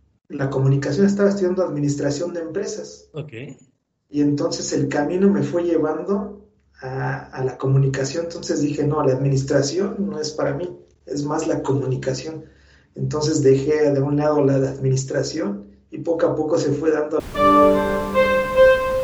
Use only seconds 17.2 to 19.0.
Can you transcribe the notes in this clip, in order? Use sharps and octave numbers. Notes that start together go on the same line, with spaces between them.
D3 G3 D4 D5
C5
C5
C5